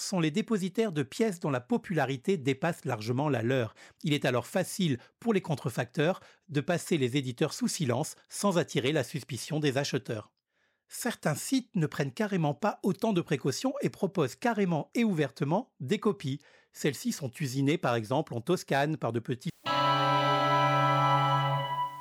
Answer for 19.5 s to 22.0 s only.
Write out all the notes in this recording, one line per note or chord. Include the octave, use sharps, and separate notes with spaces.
C#3 D4 E5 G5 G#5 B5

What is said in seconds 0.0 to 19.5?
sont les dépositaires de pièces dont la popularité dépasse largement la leur. Il est alors facile pour les contrefacteurs de passer les éditeurs sous silence sans attirer la suspicion des acheteurs certains sites ne prennent carrément pas autant de précautions et proposent carrément et ouvertement des copies. Celles-ci sont usinées par exemple en Toscane par de petits